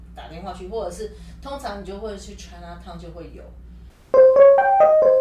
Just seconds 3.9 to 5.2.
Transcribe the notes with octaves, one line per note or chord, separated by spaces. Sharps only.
C5
C#5
G5
D#5
C5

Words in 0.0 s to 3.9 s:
打电话去，或者是通常你就会去 China Town 就会有。